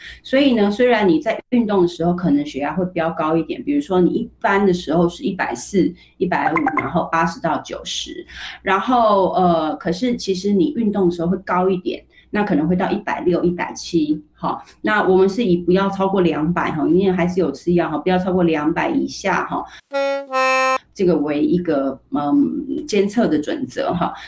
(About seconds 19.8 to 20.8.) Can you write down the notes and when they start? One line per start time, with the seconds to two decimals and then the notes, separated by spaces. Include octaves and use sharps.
19.94 C#4
20.30 C4